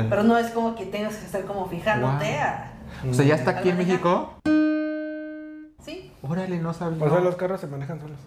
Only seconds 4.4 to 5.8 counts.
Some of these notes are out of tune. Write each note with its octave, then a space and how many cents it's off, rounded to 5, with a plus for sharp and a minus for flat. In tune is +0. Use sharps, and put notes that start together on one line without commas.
D#4 -20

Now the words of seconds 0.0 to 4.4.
Pero no es como que tengas que estar como fijándote Wow. a, O sea, ya está aquí en manejar. México.